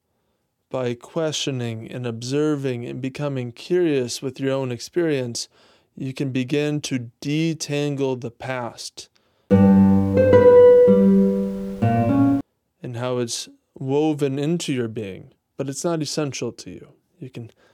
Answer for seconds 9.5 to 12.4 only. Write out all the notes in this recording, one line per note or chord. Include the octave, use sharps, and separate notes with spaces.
G2
C5
B4
G3
A#2
C#4